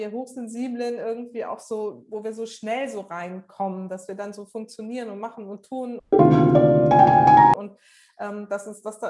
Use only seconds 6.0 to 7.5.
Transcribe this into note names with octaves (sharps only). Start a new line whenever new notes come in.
G4
D2 C3 D#3 A#3 F4
D5
G#5
G5
G#5
G#5
A#5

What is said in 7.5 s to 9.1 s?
und ähm, dass uns das da